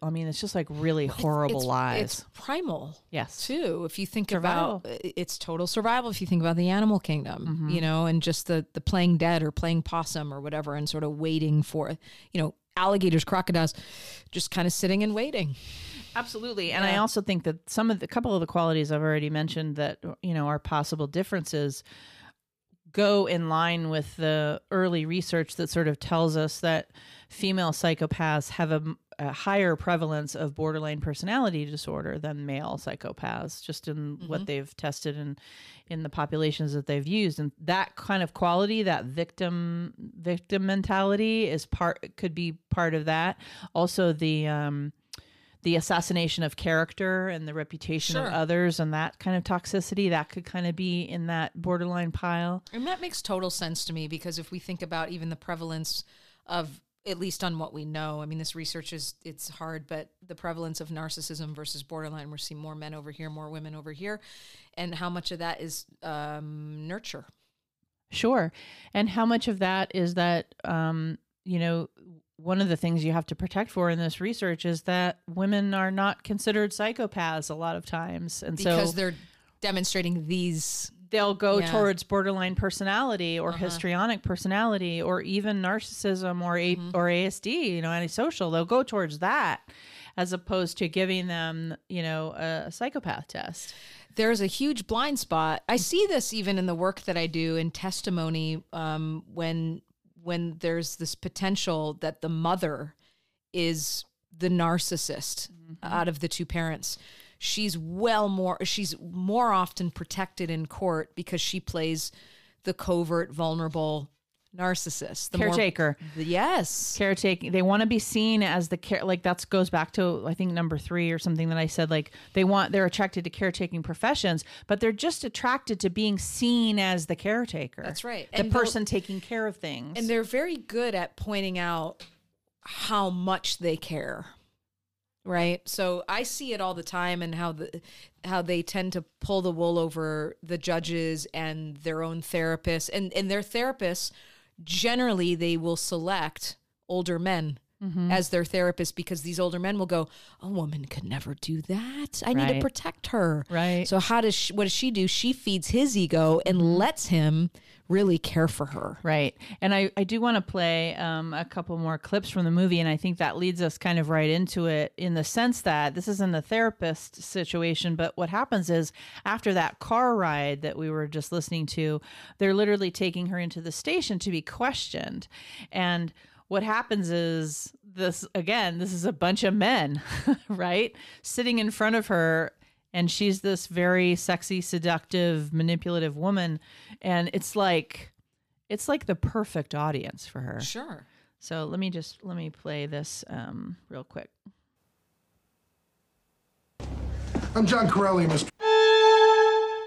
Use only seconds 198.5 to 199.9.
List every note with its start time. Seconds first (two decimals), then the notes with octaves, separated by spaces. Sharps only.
198.60 A4 G#5 A5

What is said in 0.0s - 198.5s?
I mean, it's just like really horrible it's, lies. It's primal. Yes. Too. If you think Survival. about it's total survival. If you think about the animal kingdom, Mm-hmm. you know, and just the the playing dead or playing possum or whatever, and sort of waiting for, you know, alligators, crocodiles, just kind of sitting and waiting. Absolutely. And I also think that some of the couple of the qualities I've already mentioned that, you know, are possible differences go in line with the early research that sort of tells us that female psychopaths have a, a higher prevalence of borderline personality disorder than male psychopaths just in what they've tested in in the populations that they've used. And that kind of quality that victim victim mentality is part could be part of that. Also the um the assassination of character and the reputation Sure. of others and that kind of toxicity that could kind of be in that borderline pile And that makes total sense to me because if we think about even the prevalence of at least on what we know, I mean, this research is it's hard, but the prevalence of narcissism versus borderline, we're seeing more men over here, more women over here, and how much of that is um, nurture. Sure. And how much of that is that, um, you know, one of the things you have to protect for in this research is that women are not considered psychopaths a lot of times. And so because so they're demonstrating these they'll go Yeah. towards borderline personality or histrionic personality or even narcissism or A- or ASD, you know, antisocial. They'll go towards that as opposed to giving them, you know, a psychopath test. there's a huge blind spot. I see this even in the work that I do in testimony um, when when there's this potential that the mother is the narcissist mm-hmm. out of the two parents. She's well more she's more often protected in court because she plays the covert vulnerable narcissist. The more- Caretaker. the- yes. caretaking they want to be seen as the care like that's goes back to i think number three or something that i said like they want they're attracted to caretaking professions but they're just attracted to being seen as the caretaker That's right. the And person taking care of things And they're very good at pointing out how much they care. right so i see it all the time and how the how they tend to pull the wool over the judges and their own therapists and and their therapists generally they will select older men as their therapist because these older men will go a woman could never do that i need to protect her Right. so how does she, what does she do she feeds his ego and lets him really care for her Right. And I, I do want to play um, a couple more clips from the movie. And I think that leads us kind of right into it in the sense that this isn't a therapist situation. But what happens is after that car ride that we were just listening to, they're literally taking her into the station to be questioned. And what happens is this again, this is a bunch of men, right? Sitting in front of her and she's this very sexy, seductive, manipulative woman and it's like it's like the perfect audience for her. sure So let me just let me play this um, real quick. I'm John Correli, Mr.